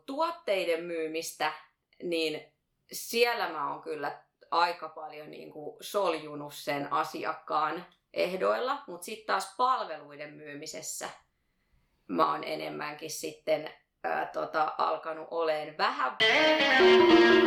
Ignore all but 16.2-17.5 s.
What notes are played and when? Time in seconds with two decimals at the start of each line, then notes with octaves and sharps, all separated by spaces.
16.21 A3
16.36 D#4
16.60 C#4
16.70 C4
16.80 A#3 F#4
17.00 F4
17.10 A#3 E4
17.30 F#4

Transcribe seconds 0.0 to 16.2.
tuotteiden myymistä, niin siellä mä oon kyllä aika paljon niin kuin soljunut sen asiakkaan ehdoilla, mutta sitten taas palveluiden myymisessä mä oon enemmänkin sitten ää, tota, alkanut oleen vähän